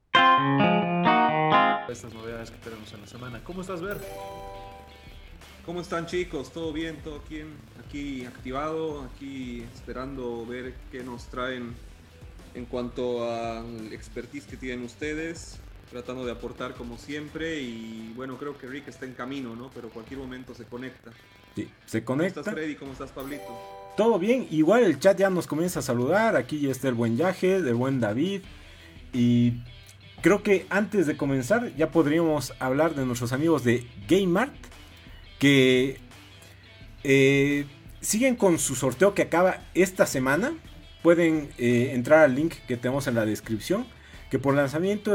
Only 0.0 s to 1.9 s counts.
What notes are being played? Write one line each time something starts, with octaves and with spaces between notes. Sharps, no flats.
C4 F4 C5
C#3
F3 G#3
F3
A#3 D#4 F#4
D#3
G#3 C4 F4